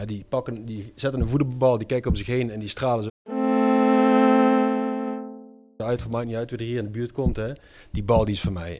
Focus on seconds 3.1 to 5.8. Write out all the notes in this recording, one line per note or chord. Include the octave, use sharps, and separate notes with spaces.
A3 C4